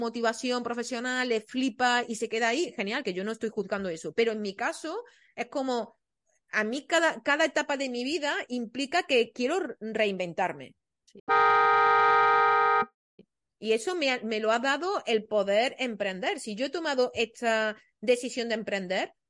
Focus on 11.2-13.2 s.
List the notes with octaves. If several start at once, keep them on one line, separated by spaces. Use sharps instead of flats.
G#4 A#4 G5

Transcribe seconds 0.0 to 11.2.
motivación profesional, le flipa y se queda ahí, genial, que yo no estoy juzgando eso. Pero en mi caso, es como, a mí cada, cada etapa de mi vida implica que quiero reinventarme.